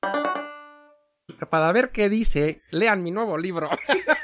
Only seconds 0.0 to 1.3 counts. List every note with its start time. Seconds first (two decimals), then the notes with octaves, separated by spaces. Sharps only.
0.03 G3
0.14 D4
0.25 F#4
0.35 D4